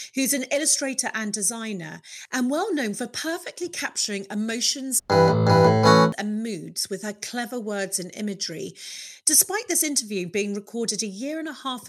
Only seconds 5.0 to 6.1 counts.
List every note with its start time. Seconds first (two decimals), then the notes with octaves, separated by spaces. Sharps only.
5.10 G2 E3
5.28 A1
5.47 G2 E3
5.65 A2
5.84 E3 A3 C#4 F#4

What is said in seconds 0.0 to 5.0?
who's an illustrator and designer and well known for perfectly capturing emotions